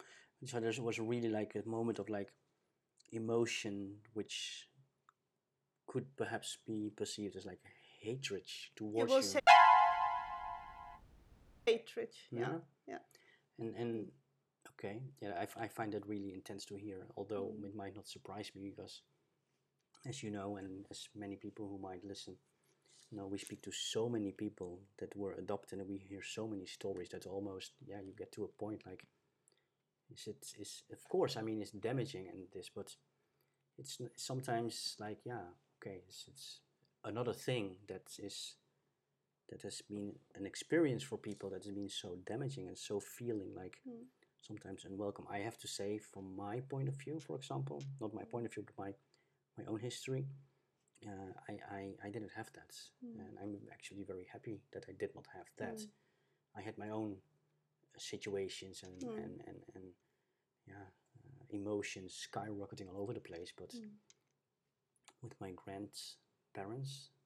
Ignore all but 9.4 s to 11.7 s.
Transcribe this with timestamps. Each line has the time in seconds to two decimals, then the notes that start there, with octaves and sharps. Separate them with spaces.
9.47 F5 F#5 G#5 A5 B5 C6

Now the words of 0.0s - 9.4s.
So there was really like a moment of like emotion, which could perhaps be perceived as like hatred towards It was you.